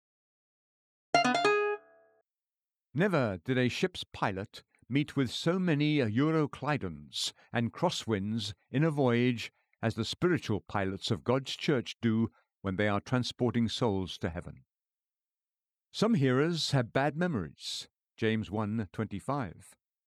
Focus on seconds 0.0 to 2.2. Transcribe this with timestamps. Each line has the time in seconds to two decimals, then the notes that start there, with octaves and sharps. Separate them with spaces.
1.14 F5
1.24 B3
1.34 F5
1.44 G#4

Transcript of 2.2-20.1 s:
Never did a ship's pilot meet with so many Euroclydons and crosswinds in a voyage as the spiritual pilots of God's church do when they are transporting souls to heaven. Some hearers have bad memories, James 1:25.